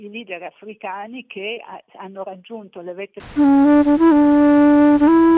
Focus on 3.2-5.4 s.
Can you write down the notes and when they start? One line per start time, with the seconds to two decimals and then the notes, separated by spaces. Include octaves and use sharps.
3.36 D4
3.44 C#4
3.65 D4
3.85 D4
3.99 E4
4.11 D4
5.00 D4
5.08 E4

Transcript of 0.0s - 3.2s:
i leader africani che ha- hanno raggiunto le vette